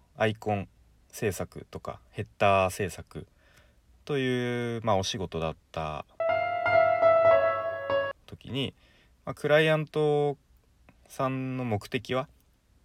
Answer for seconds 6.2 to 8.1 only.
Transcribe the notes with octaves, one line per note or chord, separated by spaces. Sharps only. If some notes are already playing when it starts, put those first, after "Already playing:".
Already playing: E5
F5
F5
E5
E5
E5
C#5
C#5